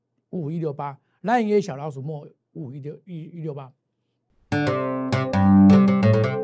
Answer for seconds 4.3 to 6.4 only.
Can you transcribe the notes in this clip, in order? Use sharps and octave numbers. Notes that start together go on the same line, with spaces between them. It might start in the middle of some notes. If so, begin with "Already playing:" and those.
D3
C3
C3
G2
D3
C3
C3
A2
A2
C3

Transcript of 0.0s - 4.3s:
五五一六八蓝野小老鼠莫五五一六一一六八，